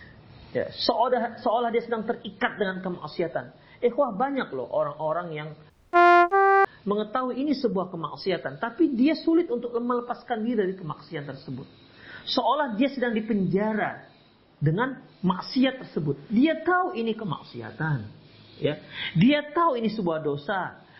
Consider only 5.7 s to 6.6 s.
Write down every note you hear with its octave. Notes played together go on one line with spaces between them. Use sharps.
F4
G4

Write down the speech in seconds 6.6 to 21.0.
mengetahui ini sebuah kemaksiatan, tapi dia sulit untuk melepaskan diri dari kemaksiatan tersebut. Seolah dia sedang dipenjara dengan maksiat tersebut. Dia tahu ini kemaksiatan. Ya. Dia tahu ini sebuah dosa.